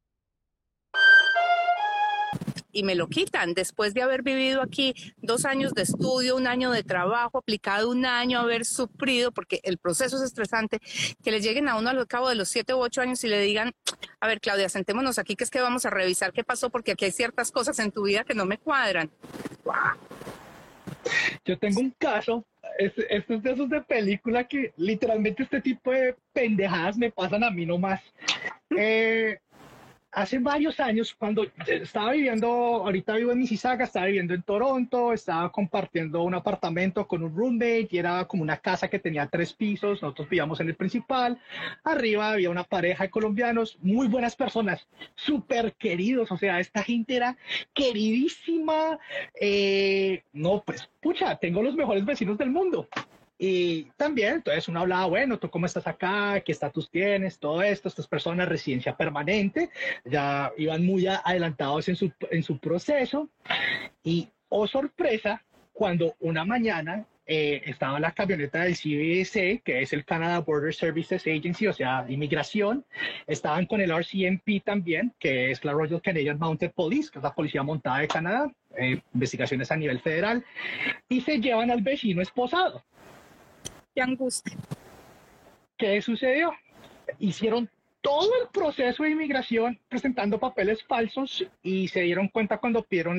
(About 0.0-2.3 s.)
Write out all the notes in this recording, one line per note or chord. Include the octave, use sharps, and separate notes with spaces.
G6
F5
G#5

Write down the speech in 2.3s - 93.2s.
y me lo quitan después de haber vivido aquí dos años de estudio, un año de trabajo, aplicado un año, haber sufrido, porque el proceso es estresante, que le lleguen a uno al cabo de los siete u ocho años y le digan, a ver, Claudia, sentémonos aquí, que es que vamos a revisar qué pasó, porque aquí hay ciertas cosas en tu vida que no me cuadran. Yo tengo un caso, este es de esos de película que literalmente este tipo de pendejadas me pasan a mí nomás. Eh, hace varios años, cuando estaba viviendo, ahorita vivo en Mississauga, estaba viviendo en Toronto, estaba compartiendo un apartamento con un roommate y era como una casa que tenía tres pisos, nosotros vivíamos en el principal, arriba había una pareja de colombianos, muy buenas personas, súper queridos, o sea, esta gente era queridísima, eh, no, pues, pucha, tengo los mejores vecinos del mundo. Y también, entonces uno hablaba, bueno, ¿tú cómo estás acá? ¿Qué estatus tienes? Todo esto, estas personas, residencia permanente, ya iban muy adelantados en su, en su proceso. Y, oh sorpresa, cuando una mañana eh, estaba la camioneta del CBSA, que es el Canada Border Services Agency, o sea, inmigración. Estaban con el RCMP también, que es la Royal Canadian Mounted Police, que es la policía montada de Canadá, eh, investigaciones a nivel federal, y se llevan al vecino esposado. Qué angustia. ¿Qué sucedió? Hicieron todo el proceso de inmigración presentando papeles falsos y se dieron cuenta cuando pidieron